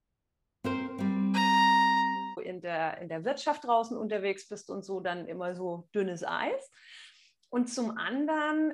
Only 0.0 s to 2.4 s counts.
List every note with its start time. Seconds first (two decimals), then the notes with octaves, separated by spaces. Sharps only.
0.64 C4 A#4 C5
0.98 G3 C4
1.34 A#5